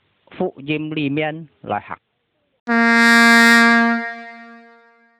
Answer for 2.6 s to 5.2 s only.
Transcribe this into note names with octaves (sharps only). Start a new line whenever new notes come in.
A#3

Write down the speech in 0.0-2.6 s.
福音里面来行。